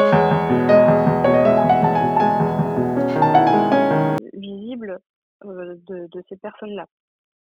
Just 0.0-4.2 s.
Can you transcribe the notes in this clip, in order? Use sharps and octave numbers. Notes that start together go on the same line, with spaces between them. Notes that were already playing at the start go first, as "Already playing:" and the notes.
Already playing: G#3 C#5
E2
E2
B2
G#3 D#5
E2
E2
B2 C#5
D#5
G#3 E5
G#5
E2
F#5
E2 A5
G#5
B2
A5
G#3 G#5
E2
E2
B2
C#4
D#3
A5
E4 F#5
G#5
G#3
C#4 G#5
D#3